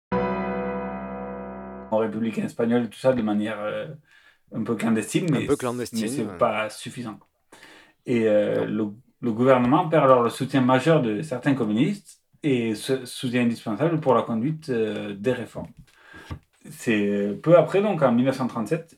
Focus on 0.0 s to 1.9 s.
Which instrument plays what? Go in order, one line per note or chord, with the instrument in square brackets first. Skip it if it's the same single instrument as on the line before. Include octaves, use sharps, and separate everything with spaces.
[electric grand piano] C2 F#3 B4 B5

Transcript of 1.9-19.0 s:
aux républicains espagnols et tout ça de manière euh, un peu clandestine, mais, mais c'est ouais. pas suffisant. Et euh, le, le gouvernement perd alors le soutien majeur de certains communistes et ce soutien indispensable pour la conduite euh, des réformes. C'est peu après, donc en 1937,